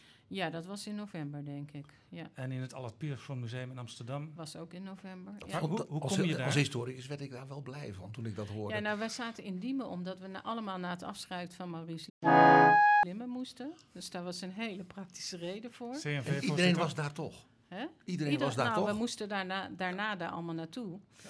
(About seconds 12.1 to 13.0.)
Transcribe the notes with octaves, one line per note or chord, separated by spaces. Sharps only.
C#3 E3 G#3 B3 D#4 G#5